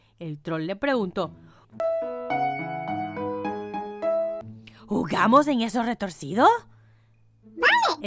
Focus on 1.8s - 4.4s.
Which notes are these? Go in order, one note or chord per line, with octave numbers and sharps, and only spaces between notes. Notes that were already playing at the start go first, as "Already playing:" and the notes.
Already playing: E5
B3
C#3 F#5
E3
G#2 F#5
G#2 B4
G#3 G#5
G#3 G#5
E4 E5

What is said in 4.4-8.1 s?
¿Jugamos en eso retorcido? ¡Vale!